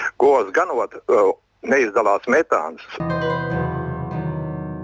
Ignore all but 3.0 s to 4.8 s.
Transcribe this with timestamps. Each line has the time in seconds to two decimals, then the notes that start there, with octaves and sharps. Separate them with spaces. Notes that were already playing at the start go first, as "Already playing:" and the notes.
Already playing: E2 C3 E3 D#5
3.10 C5
3.21 B4
3.30 C5
3.50 F#1 E2 B2
4.11 E2 D#3 F#3